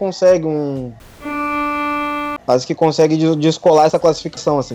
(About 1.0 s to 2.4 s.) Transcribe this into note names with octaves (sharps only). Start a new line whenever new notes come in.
D4